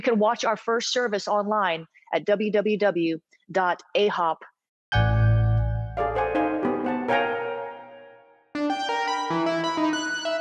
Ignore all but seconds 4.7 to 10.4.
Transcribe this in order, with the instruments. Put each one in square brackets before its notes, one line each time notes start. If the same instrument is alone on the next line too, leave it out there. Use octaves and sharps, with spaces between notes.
[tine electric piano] A1 A2 D5 F#5 G#5 G6
[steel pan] G#4 A4 D5 F5
A4 C5 F#5 G#5
D#4 C5 F5 G#5
B3 G4
C5 F#5 A5
A#4 C#5 F5 G5 G#5 A#5
[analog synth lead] D4
G5
A#4
B5
E3
E4
B5
D#4
F#6
F#6
E5